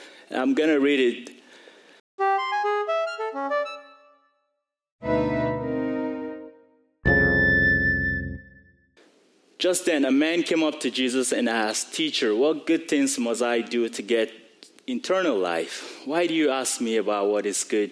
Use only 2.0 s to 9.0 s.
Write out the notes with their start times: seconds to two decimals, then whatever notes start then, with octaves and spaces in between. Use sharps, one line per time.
2.20 G4
2.38 C6
2.52 G#5
2.64 G#4
2.88 E5
3.07 F6
3.19 A4
3.34 C#4
3.50 D5
3.65 E6
5.05 D2 B2 D4 D#4 B4 E5
5.57 C4 D#4 A#4
7.06 C2 F2 C#3 A6